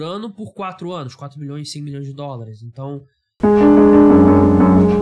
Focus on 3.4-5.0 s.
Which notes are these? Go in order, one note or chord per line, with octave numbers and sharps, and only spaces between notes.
G#3
D4
G#3
D4
F#2
F#2
F#2
F#2
G#3